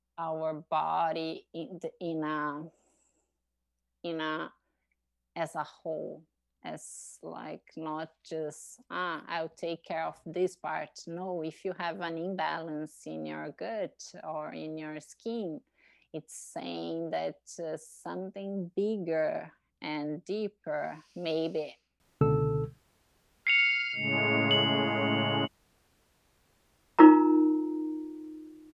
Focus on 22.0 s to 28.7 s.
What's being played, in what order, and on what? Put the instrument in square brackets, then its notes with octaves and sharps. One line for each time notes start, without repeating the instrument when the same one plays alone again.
[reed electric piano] C#2 B2 D3 A4 E6
[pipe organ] F6 [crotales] C7 C#7 F7
[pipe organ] A2 C#3 G#3
[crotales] F#7
[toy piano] D#4 F4 A#4 A#5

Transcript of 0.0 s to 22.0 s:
our body in, in a in a as a whole as like not just ah i'll take care of this part. No if you have an imbalance in your gut or in your skin it's saying that uh, something bigger and deeper maybe